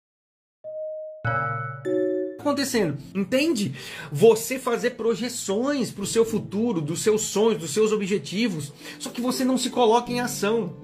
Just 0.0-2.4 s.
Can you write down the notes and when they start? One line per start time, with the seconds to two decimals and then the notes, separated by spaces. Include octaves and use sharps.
0.64 D#5
1.25 A#2 C#3 E6 F#6 C#7
1.85 D#4 F#4 C#5 A6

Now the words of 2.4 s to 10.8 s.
acontecendo? Entende? Você fazer projeções para o seu futuro, dos seus sonhos, dos seus objetivos, só que você não se coloca em ação.